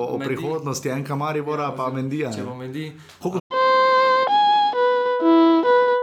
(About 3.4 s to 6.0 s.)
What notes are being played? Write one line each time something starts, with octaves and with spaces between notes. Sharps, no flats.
C5
G#5
B4
E4
B4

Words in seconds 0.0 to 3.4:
o Mendi. prihodnosti enka Maribora, ja, pa Mendija. Če bo Mendi. Koliko